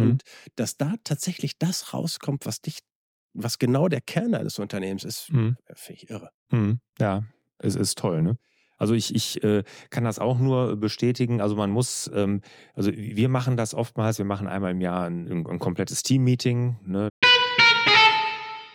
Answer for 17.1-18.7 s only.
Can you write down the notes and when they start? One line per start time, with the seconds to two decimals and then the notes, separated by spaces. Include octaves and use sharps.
17.23 B4
17.60 A#4
17.88 G#4
17.95 A4